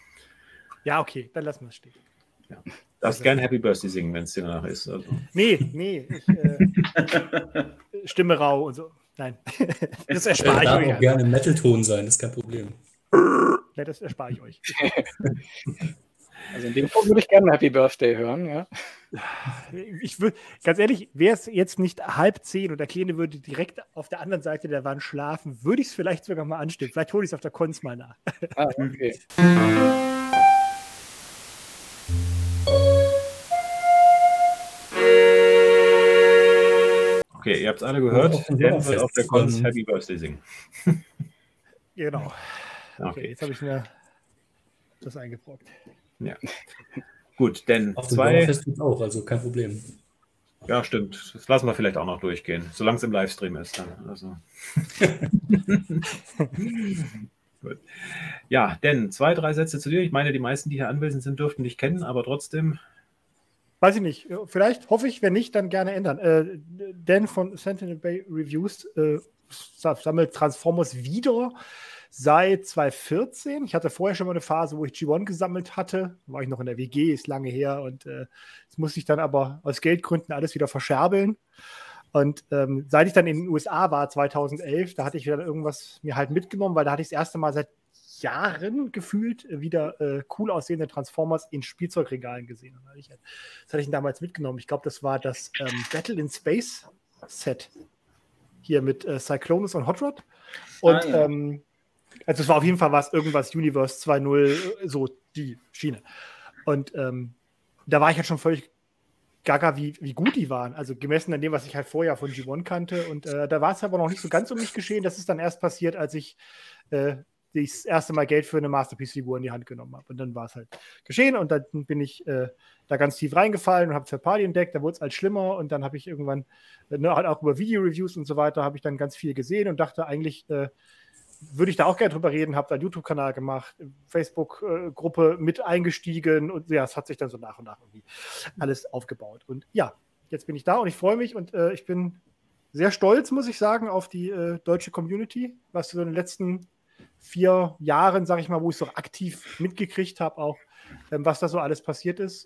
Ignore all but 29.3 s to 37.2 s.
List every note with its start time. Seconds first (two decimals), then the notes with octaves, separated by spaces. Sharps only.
29.38 F3
29.56 A2
29.76 C4
30.33 G5
32.08 F2
32.67 F#2 C#5
33.51 F5
34.93 F#3 A#4